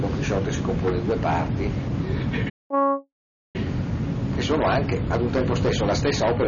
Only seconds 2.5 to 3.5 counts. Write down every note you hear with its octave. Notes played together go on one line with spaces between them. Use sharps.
C#4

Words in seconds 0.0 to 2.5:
Don Chisciotte si compone di due parti